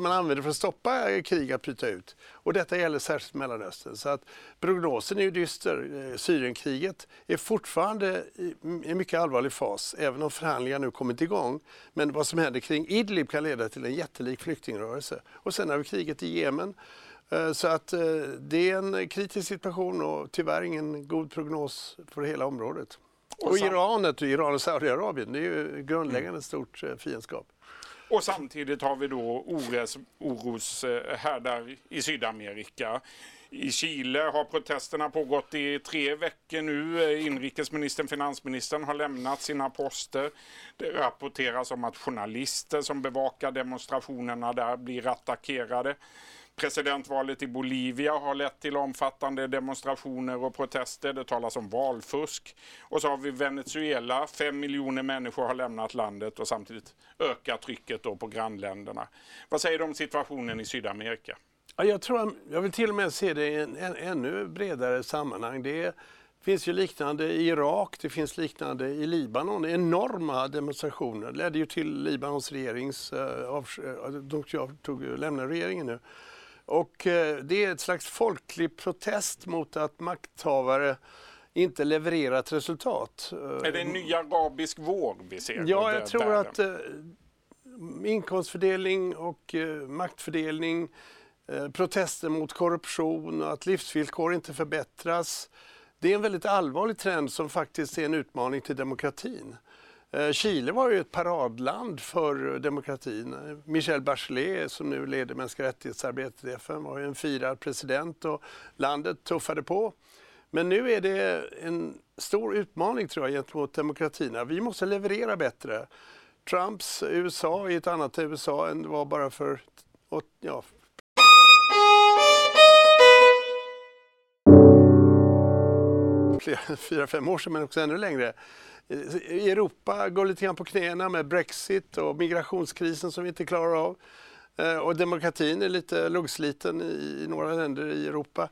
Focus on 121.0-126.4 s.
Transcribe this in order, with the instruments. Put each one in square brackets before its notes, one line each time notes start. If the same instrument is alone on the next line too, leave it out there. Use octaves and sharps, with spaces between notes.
[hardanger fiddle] D#6
G#4
D5
D#5
B4
[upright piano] G2 C3 F#4 A4 C#5